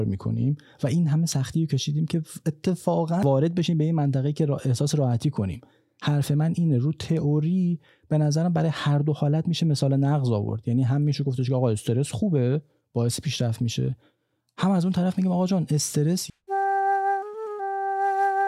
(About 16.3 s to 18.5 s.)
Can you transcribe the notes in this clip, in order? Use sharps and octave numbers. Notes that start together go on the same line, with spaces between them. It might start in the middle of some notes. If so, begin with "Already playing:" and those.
G4
G#4
A4
G#4
G4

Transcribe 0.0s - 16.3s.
می‌کنیم و این همه سختی رو کشیدیم که اتفاقا وارد بشیم به این منطقه که احساس راحتی کنیم. حرف من اینه رو تئوری به نظرم برای هر دو حالت میشه مثال نقض آورد. یعنی هم میشه گفتش که آقا استرس خوبه باعث پیشرفت میشه. هم از اون طرف میگم آقا جان استرس